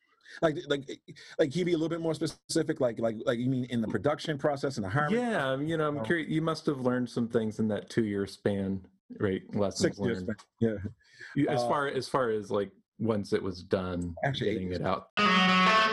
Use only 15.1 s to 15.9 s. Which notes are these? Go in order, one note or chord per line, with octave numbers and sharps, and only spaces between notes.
G#3
F#3
F#3
A3